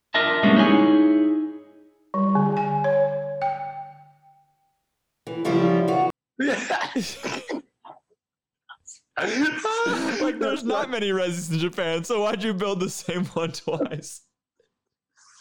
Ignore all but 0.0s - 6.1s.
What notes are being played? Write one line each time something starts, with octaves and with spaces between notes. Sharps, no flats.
D4 F4 A#4 D#5 E5 A5
G3 G#3 A#3 B3 C#4 D4
D#4 E4 G#4 C#5 G5 G#5
G3
D3
G#5
C#5
G5
E3
C#3 F3 G3 E4 F4
E3 F4 F#4